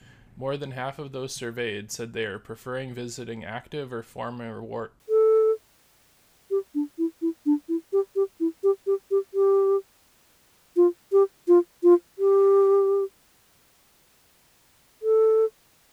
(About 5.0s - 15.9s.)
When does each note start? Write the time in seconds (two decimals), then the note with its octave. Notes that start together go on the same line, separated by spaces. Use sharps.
5.09 A4
6.51 G4
6.75 D4
6.98 E4
7.22 E4
7.46 D4
7.69 E4
7.93 G4
8.16 G4
8.40 E4
8.63 G4
8.87 G4
9.11 G4
9.34 G4
10.76 F4
11.12 G4
11.48 F4
11.83 F4
12.19 G4
15.02 A4